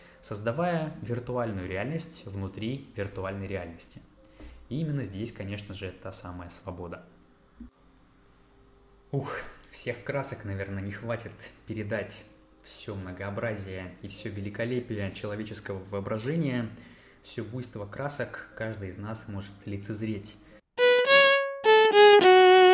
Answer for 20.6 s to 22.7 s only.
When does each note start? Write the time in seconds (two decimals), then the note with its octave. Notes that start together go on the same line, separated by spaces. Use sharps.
20.79 B4
21.08 C#5
21.65 A4
21.94 G#4
22.22 F#4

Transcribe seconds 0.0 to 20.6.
создавая виртуальную реальность внутри виртуальной реальности. И именно здесь, конечно же, та самая свобода. Ух, всех красок, наверное, не хватит передать все многообразие и все великолепие человеческого воображения– все буйство красок каждый из нас может лицезреть